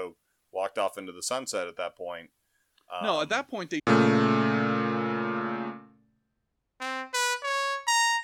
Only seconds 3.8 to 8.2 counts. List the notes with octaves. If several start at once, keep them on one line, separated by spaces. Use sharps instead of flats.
A#2 C#3 A3
C4
B4
C#5
A#5